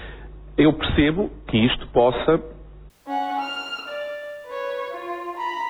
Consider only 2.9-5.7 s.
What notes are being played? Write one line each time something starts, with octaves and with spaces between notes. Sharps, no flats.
C#4 F#5
F6
D5
B4 C#5
F4
A#5 B5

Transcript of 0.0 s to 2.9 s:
Eu percebo que isto possa